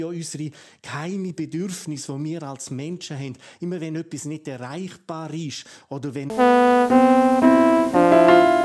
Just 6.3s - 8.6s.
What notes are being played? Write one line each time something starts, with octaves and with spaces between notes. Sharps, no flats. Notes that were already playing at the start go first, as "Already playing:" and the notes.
Already playing: A3
B3
B3 C4
C4 E4
F3 D4
E4
F4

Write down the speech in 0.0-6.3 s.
ja unsere geheime Bedürfnisse, die wir als Menschen haben. Immer wenn etwas nicht erreichbar ist oder wenn